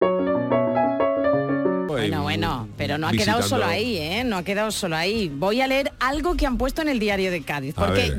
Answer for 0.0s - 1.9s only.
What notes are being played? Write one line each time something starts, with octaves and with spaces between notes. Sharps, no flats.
F#3 C#5
C#4
D5
B2
B2 C#5 E5
B2
E5 G#5
C#4
C#4 C#5 E5
C#4
D5
C#3
C#4
F#3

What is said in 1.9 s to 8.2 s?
Bueno, eh, bueno, pero no ha quedado visitando- solo ahí, ¿eh? No ha quedado solo ahí. Voy a leer algo que han puesto en el diario de Cádiz, porque ver.